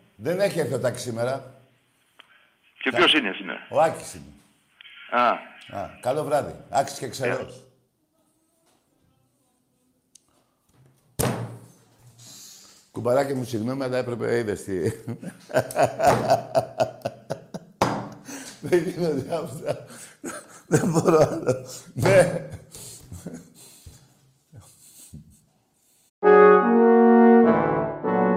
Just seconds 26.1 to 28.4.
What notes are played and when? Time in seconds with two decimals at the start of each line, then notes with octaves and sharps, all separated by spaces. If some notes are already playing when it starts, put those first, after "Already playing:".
26.23 F#3 D4 F#4 G#4
26.63 A#3 F#4
27.43 A1 D2 E3 A3
28.04 A#2 F#3 B3 D4 F#4 A4